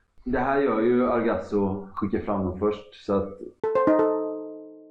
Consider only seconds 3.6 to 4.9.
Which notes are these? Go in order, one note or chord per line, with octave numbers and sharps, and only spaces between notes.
A4
C5
D#4
A4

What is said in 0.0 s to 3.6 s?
det här gör ju Argasso, skickar fram dem först så att